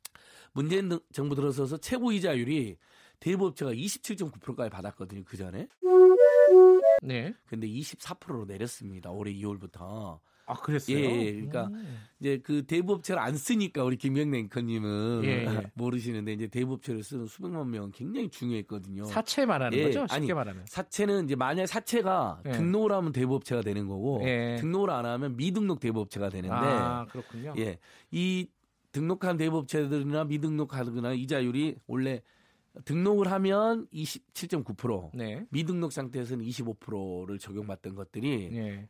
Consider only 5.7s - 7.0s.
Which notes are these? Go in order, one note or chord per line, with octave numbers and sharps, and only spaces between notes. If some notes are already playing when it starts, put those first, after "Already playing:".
F#4
B4 D5
F#4
C#5 E5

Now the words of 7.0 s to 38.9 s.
네. 근데 24%로 내렸습니다. 올해 2월부터. 아, 그랬어요? 예, 예. 그러니까 음. 이제 그 대부업체를 안 쓰니까 우리 김경래 앵커님은 예, 예. 모르시는데 이제 대부업체를 쓰는 수백만 명 굉장히 중요했거든요. 사채 말하는 예, 거죠? 쉽게 아니, 말하면. 사채는 이제 만약 사채가 예. 등록을 하면 대부업체가 되는 거고 예. 등록을 안 하면 미등록 대부업체가 되는데 아, 그렇군요. 예. 이 등록한 대부업체들이나 미등록하거나 이자율이 원래 등록을 하면 27.9%, 네. 미등록 상태에서는 25%를 적용받던 것들이 예.